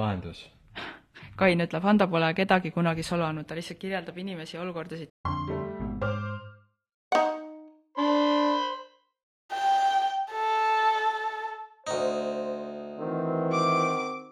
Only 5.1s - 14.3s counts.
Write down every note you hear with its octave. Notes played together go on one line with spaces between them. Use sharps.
F2 D3 C6
G3 A3
G#1 G#2 B2
G#2 C5 D6 F6
D#4 F#5
D4 C5 B5 C6
G5
A4
D2 D#4 C5
D#3 E3 C4 F#4
D6